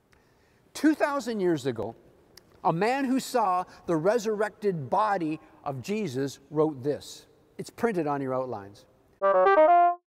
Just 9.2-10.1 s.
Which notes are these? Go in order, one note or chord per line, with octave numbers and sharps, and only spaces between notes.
G3
F#3
G4
D#4
F4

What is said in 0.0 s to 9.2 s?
2,000 years ago, a man who saw the resurrected body of Jesus wrote this. It's printed on your outlines.